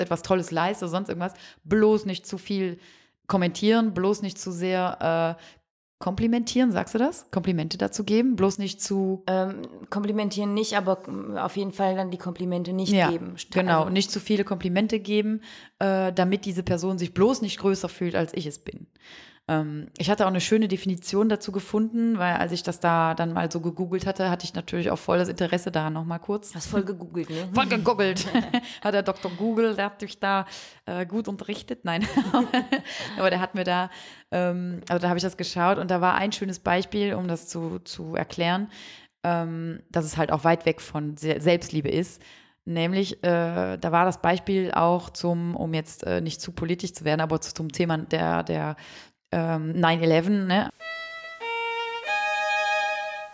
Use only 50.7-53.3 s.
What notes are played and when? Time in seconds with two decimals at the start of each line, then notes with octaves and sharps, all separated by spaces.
50.82 E5
51.41 A#4
52.05 D#5 G#5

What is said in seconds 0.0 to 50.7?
etwas Tolles leistet oder sonst irgendwas, bloß nicht zu viel kommentieren, bloß nicht zu sehr äh, komplimentieren, sagst du das? Komplimente dazu geben, bloß nicht zu Ähm, komplimentieren nicht, aber auf jeden Fall dann die Komplimente nicht ja, geben. Genau, Also, nicht zu viele Komplimente geben, äh, damit diese Person sich bloß nicht größer fühlt, als ich es bin. Ähm, ich hatte auch eine schöne Definition dazu gefunden, weil als ich das da dann mal so gegoogelt hatte, hatte ich natürlich auch voll das Interesse daran noch mal kurz. Hast voll gegoogelt, ne? Voll gegoogelt. hat der Dr. Google, der hat mich da äh, gut unterrichtet. Nein, aber der hat mir da, ähm, also da habe ich das geschaut und da war ein schönes Beispiel, um das zu, zu erklären, ähm, dass es halt auch weit weg von Selbstliebe ist. Nämlich, äh, da war das Beispiel auch zum, um jetzt äh, nicht zu politisch zu werden, aber zum Thema der, der ähm, 9-11, ne?